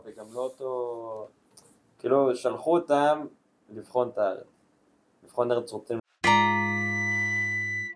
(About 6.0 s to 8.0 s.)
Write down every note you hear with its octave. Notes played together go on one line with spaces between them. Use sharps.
G#2 F4 D5 A#5 B6